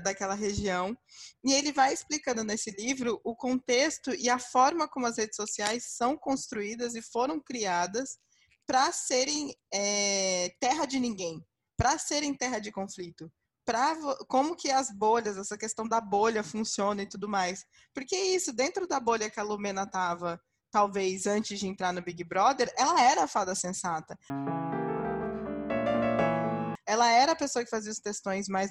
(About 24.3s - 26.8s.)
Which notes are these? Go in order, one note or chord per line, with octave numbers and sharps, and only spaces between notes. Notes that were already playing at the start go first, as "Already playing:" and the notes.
Already playing: C#3
E3
A#3 G4
A4
C#2
G4
A3 G4
D4
A#2 C#5 E5
D5 F5
A#2
C#5 E5
E3 C#5 E5
A3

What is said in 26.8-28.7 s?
Ela era a pessoa que fazia os textões mais